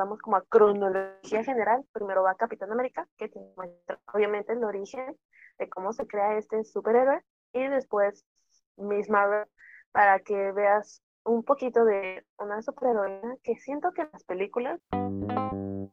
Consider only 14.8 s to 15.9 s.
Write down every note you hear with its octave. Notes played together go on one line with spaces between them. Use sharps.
G2 B3
G#2
B3
C4
G2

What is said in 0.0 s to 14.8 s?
vamos como a cronología general, primero va Capitán América, que te muestra obviamente el origen de cómo se crea este superhéroe, y después Miss Marvel, para que veas un poquito de una superheroína que siento que las películas